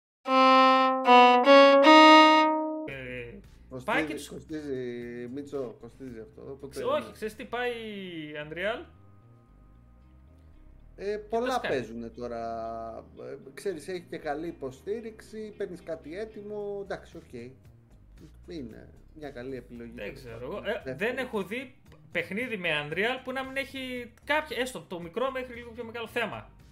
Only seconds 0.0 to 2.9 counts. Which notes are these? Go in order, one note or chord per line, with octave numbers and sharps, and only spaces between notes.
C4
B3
C#4
D#4